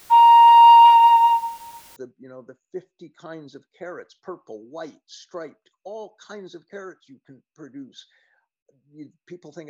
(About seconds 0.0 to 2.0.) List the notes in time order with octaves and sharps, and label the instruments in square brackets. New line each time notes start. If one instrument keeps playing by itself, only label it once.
[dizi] A#5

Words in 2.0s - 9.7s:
the, you know, the 50 kinds of carrots, purple, white, striped, all kinds of carrots you can produce. You, people think